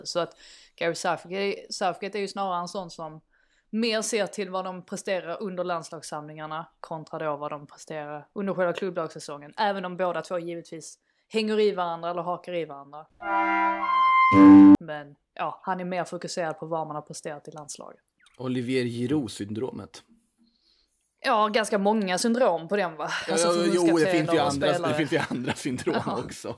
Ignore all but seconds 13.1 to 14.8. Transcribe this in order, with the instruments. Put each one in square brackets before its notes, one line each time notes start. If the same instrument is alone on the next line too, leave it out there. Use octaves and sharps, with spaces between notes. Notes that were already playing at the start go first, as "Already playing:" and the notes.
[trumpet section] G3 E4 F5
C6
[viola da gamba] G2